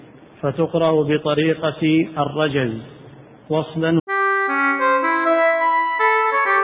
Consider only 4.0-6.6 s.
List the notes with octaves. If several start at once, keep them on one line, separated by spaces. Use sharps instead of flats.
G4
C#4
C5
E4
E5
B5
A4
C#5
G4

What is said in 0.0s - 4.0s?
فتقرأ بطريقة الرجل وصلا